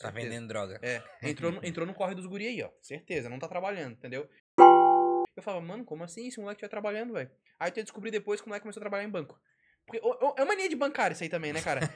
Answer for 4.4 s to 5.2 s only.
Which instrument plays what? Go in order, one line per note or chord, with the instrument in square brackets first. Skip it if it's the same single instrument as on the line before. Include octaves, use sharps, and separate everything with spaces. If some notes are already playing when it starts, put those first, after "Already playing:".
[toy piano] F4 G4 B4 G5 G#5 C6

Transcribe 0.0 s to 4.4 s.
Tá certeza. vendendo droga. É, entrou no, entrou no corre dos guri aí, ó. Certeza, não tá trabalhando, entendeu?